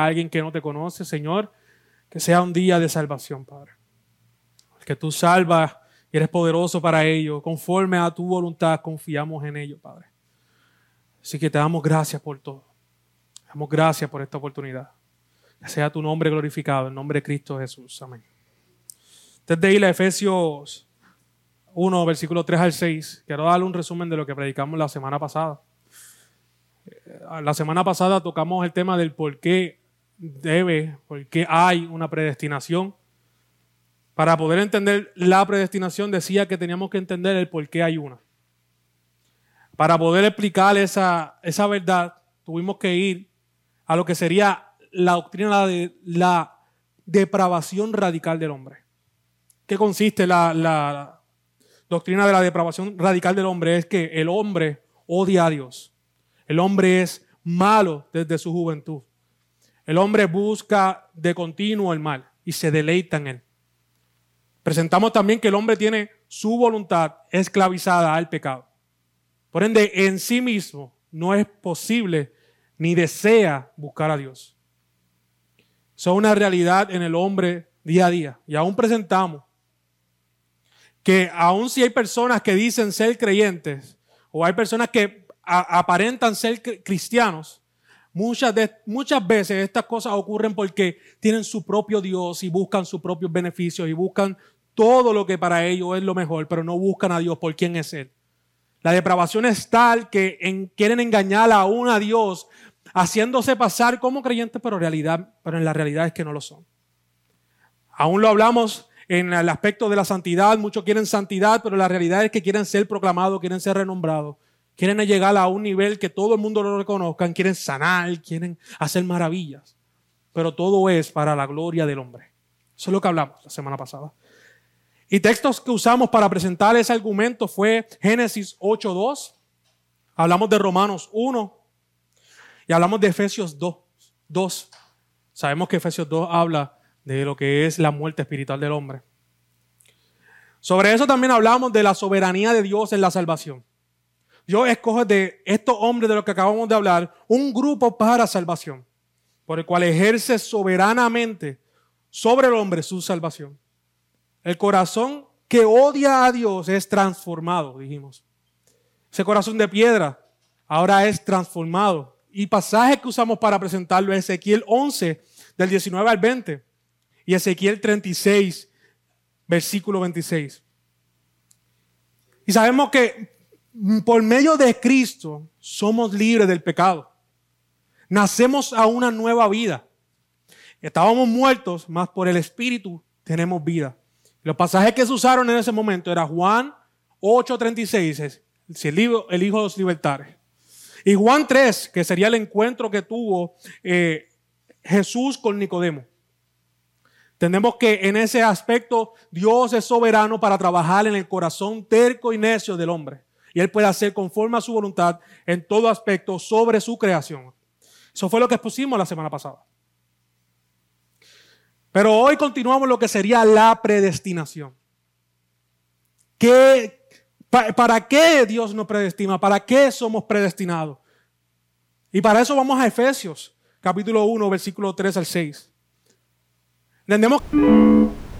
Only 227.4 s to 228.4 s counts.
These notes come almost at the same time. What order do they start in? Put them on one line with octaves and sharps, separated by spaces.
D4 G#4 B4 A3 F4